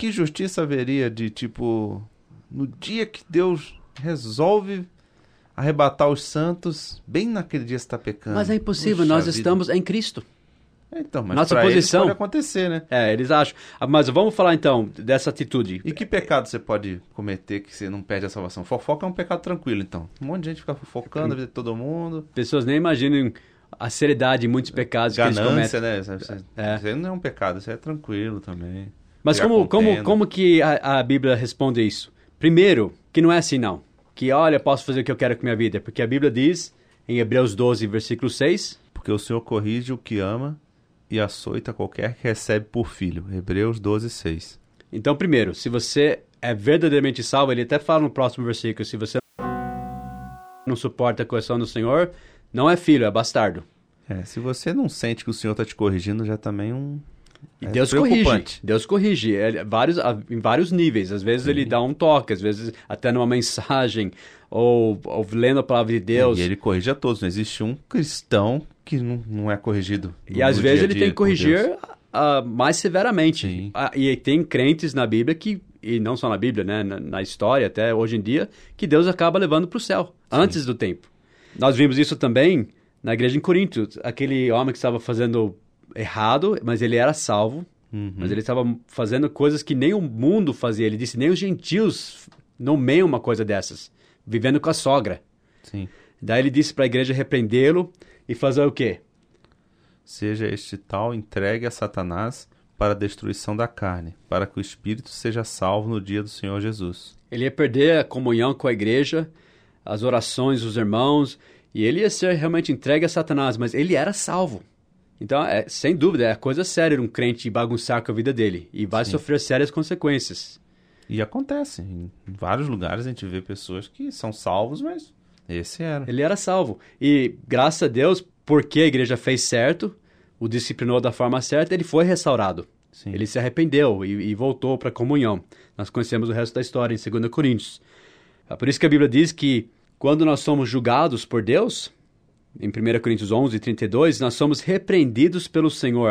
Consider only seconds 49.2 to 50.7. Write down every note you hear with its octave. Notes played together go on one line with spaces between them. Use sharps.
B1 C3 G3 B3 C4 F#4